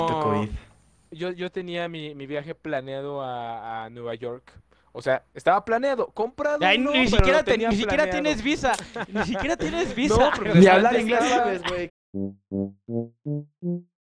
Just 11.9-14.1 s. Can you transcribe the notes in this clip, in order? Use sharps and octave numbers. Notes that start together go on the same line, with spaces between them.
G2
G2
A#2
D3
F3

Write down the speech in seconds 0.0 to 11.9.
maldito COVID. Yo, yo tenía mi, mi viaje planeado a, a Nueva York. O sea, estaba planeado, comprado. No, ni siquiera, te- ni siquiera tienes visa. Ni siquiera tienes visa. No, Ni hablar inglés sabes, güey.